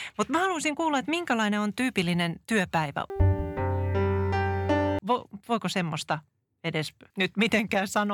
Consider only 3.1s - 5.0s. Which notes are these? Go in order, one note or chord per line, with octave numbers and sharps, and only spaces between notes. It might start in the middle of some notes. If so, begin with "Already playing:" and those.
Already playing: G4
F#2 D4
E2
F#2 C3
G3
G4
D4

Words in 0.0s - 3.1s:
Mutta mä haluaisin kuulla, että minkälainen on tyypillinen työpäivä.